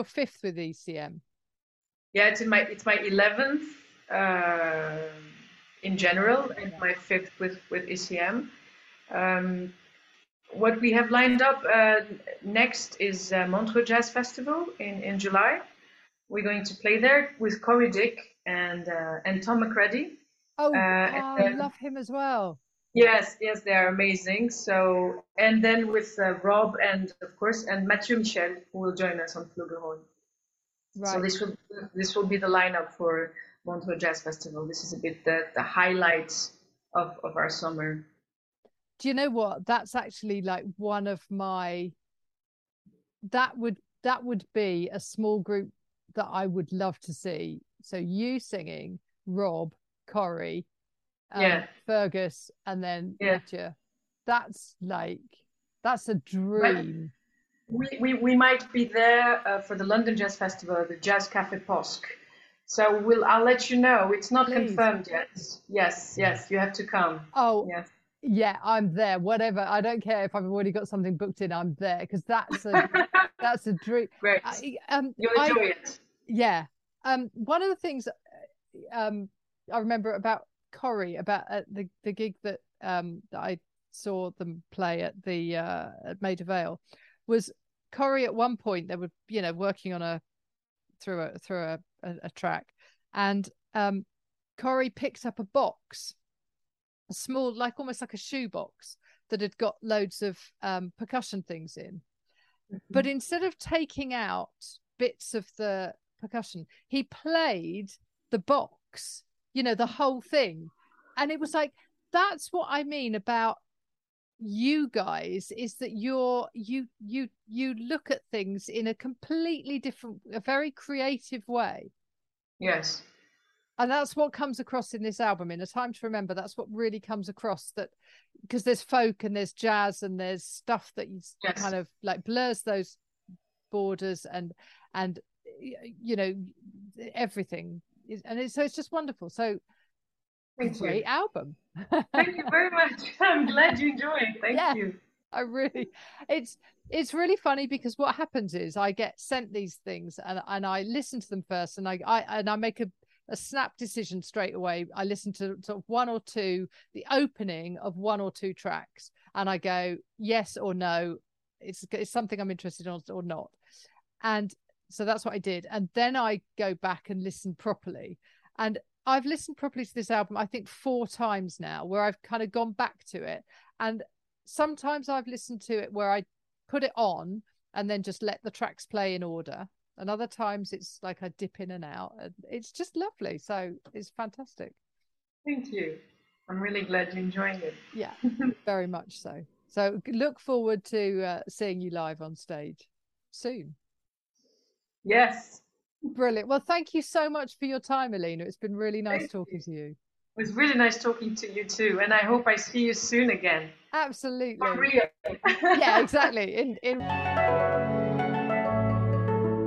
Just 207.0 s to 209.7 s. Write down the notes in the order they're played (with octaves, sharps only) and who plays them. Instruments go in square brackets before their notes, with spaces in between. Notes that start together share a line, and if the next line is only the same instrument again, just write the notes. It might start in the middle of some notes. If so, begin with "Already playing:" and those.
Already playing: [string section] F#2 C#3 F#3 C#4 F#4
[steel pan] A5
F#5
E5
B4
C#5
[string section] C#3 F#3 A3 C#4 [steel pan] E5
[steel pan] F#5
A5
E5
[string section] A1 A2 F#3 A3 [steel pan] C#5
[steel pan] C#5
C#5
A4
E4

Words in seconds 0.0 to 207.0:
fifth with ECM? Yeah, it's my it's my eleventh uh, in general and my fifth with with ECM. Um, what we have lined up uh, next is uh, Montreux Jazz Festival in in July we're going to play there with Corrie Dick and uh, and Tom McCreadie. Oh, uh, I love him as well. Yes, yes, they are amazing. So, and then with uh, Rob and of course and Matthieu Michel who will join us on Flugelhorn. Right. So this will this will be the lineup for Montreux Jazz Festival. This is a bit the the highlights of of our summer. Do you know what? That's actually like one of my. That would that would be a small group that I would love to see. So you singing, Rob, Corrie, um, yeah. Fergus, and then yeah. That's like that's a dream. We, we, we might be there uh, for the London Jazz Festival, the Jazz Cafe POSK. So we'll I'll let you know. It's not Please. confirmed yet. Yes, yes, you have to come. Oh, yes. Yeah, I'm there. Whatever. I don't care if I've already got something booked in. I'm there because that's a that's a dream. Great. I, um, You'll enjoy I, it. Yeah. Um. One of the things, um, I remember about Corrie about uh, the the gig that um that I saw them play at the uh at Maida Vale was Corrie at one point they were you know working on a through a through a, a, a track and um Corrie picked up a box a small, like almost like a shoebox that had got loads of um, percussion things in. Mm-hmm. But instead of taking out bits of the percussion, he played the box, you know, the whole thing. And it was like, that's what I mean about you guys is that you're you you you look at things in a completely different a very creative way Yes. and that's what comes across in this album in a time to remember that's what really comes across that because there's folk and there's jazz and there's stuff that you Yes. kind of like blurs those borders and and you know everything is and it's so it's just wonderful so Thank great you. album Thank you very much. I'm glad you enjoy it. Thank Yeah. you. I really it's it's really funny because what happens is I get sent these things and and I listen to them first and I, I and I make a, a snap decision straight away. I listen to sort of one or two, the opening of one or two tracks, and I go yes or no. It's it's something I'm interested in or not. And so that's what I did. And then I go back and listen properly. And I've listened properly to this album, I think four times now, where I've kind of gone back to it. And sometimes I've listened to it where I put it on and then just let the tracks play in order. And other times it's like I dip in and out. And it's just lovely. So it's fantastic. Thank you. I'm really glad you're enjoying it. Yeah, very much so. So look forward to uh, seeing you live on stage soon. Yes. Brilliant. Well, thank you so much for your time, Elina. It's been really nice Thank talking to you. It was really nice talking to you too. And I hope I see you soon again. Absolutely. For real. yeah, exactly. In in